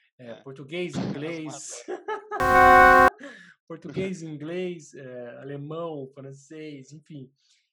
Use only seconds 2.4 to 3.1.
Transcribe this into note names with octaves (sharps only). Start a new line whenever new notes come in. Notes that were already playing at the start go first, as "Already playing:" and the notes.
Already playing: C4 F#4
F#5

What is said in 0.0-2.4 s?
É, é. português, inglês,